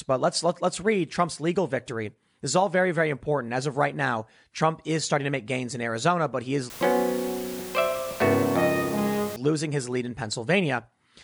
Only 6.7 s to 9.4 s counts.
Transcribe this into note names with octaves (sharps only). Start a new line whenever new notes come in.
F#3 B3 C#4 C5
C5 D5 E5
G#1 A2 C#3 A3 B3 F#4
F2 D#5
G#3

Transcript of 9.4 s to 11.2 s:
losing his lead in Pennsylvania.